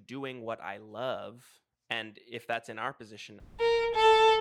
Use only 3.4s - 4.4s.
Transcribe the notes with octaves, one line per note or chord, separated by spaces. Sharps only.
A#4
A4